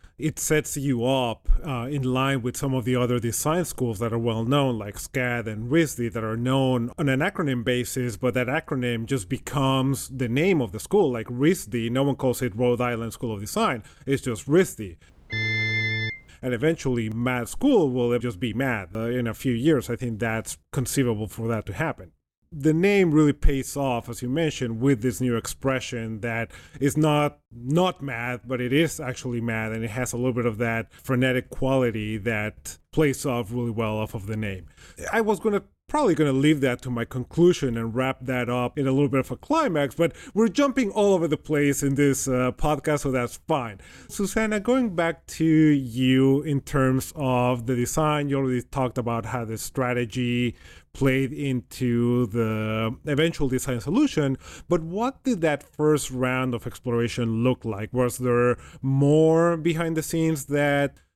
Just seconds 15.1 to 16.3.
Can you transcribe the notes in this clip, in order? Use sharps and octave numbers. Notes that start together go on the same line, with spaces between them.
A2 A6 C7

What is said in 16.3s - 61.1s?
And eventually, MAD School will just be MAD. Uh, in a few years, I think that's conceivable for that to happen the name really pays off, as you mentioned, with this new expression that is not not mad, but it is actually mad, and it has a little bit of that frenetic quality that plays off really well off of the name. I was going to probably going to leave that to my conclusion and wrap that up in a little bit of a climax, but we're jumping all over the place in this uh, podcast, so that's fine. Zuzanna, going back to you in terms of the design, you already talked about how the strategy played into the eventual design solution, but what did that first round of exploration look like? Was there more behind the scenes that